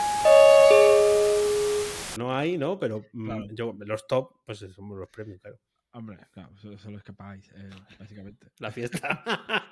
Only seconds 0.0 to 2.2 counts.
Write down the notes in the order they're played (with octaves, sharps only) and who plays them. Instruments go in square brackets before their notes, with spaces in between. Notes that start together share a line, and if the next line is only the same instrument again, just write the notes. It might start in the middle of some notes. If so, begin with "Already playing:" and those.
Already playing: [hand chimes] G#5
[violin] C#5 [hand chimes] D#5
[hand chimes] G#4